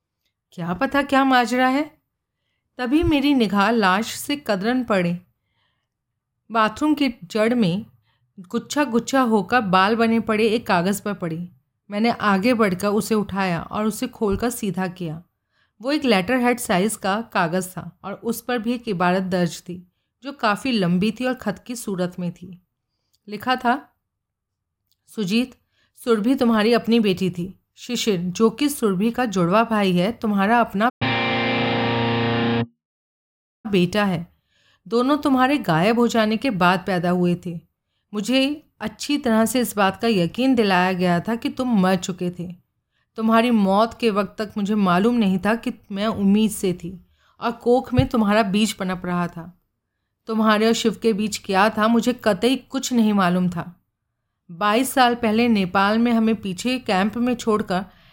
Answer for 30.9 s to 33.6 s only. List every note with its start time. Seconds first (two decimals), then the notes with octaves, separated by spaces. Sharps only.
31.02 A#2 C4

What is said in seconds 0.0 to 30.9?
क्या पता क्या माजरा है? तभी मेरी निगाह लाश से कदरन पड़े। बाथरूम की जड़ में गुच्छा गुच्छा होकर बाल बने पड़े, एक कागज़ पर पड़ी। मैंने आगे बढ़कर उसे उठाया और उसे खोलकर सीधा किया। वो एक लेटर हेड साइज़ का कागज़ था और उस पर भी एक इबारत दर्ज थी, जो काफ़ी लंबी थी और ख़त की सूरत में थी। लिखा था सुजीत, सुरभि तुम्हारी अपनी बेटी थी। शिशिर, जो कि सुरभि का जुड़वा भाई है, तुम्हारा अपना